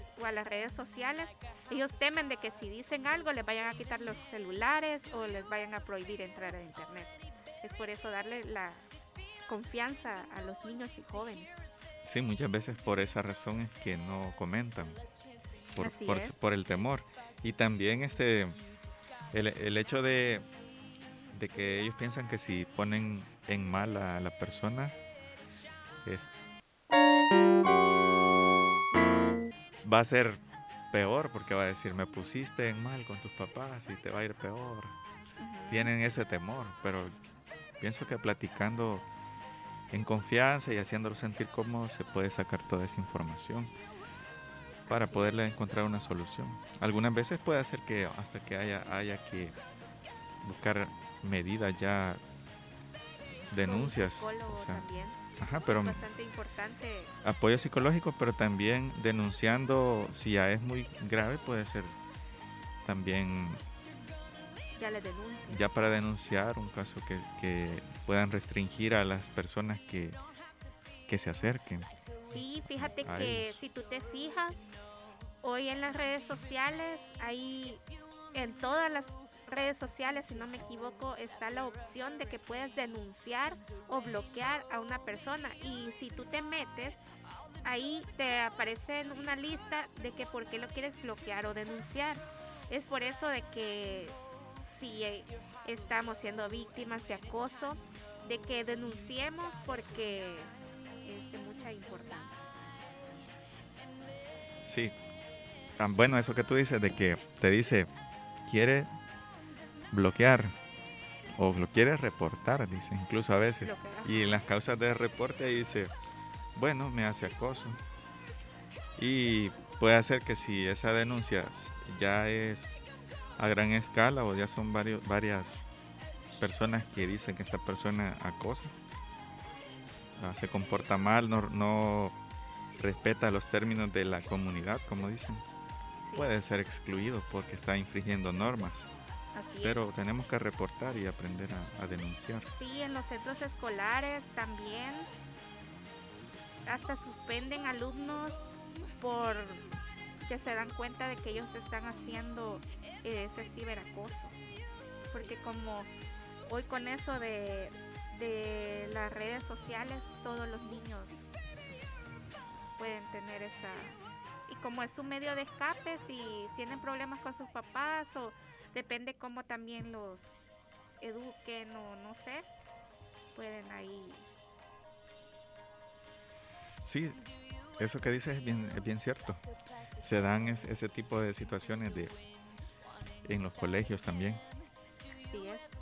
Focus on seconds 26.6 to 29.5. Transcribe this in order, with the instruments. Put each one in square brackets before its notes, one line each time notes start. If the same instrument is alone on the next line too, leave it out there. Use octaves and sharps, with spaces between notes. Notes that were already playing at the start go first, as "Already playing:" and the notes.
[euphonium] D4 [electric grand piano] C#5 F5 [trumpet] A#5
[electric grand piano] G3 [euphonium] F4
[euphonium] F#2 [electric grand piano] G4 F#5 C6 [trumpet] C#6
[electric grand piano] F2 E4 B6 [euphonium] A#3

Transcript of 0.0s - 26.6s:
o a las redes sociales, ellos temen de que si dicen algo les vayan a quitar los celulares o les vayan a prohibir entrar a internet. Es por eso darle la confianza a los niños y jóvenes. Sí, muchas veces por esa razón es que no comentan, por, por, el temor. Y también este el, el hecho de, de, que ellos piensan que si ponen en mal a la persona, es,